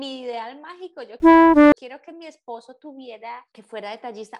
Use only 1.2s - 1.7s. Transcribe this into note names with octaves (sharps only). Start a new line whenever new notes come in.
E4
D4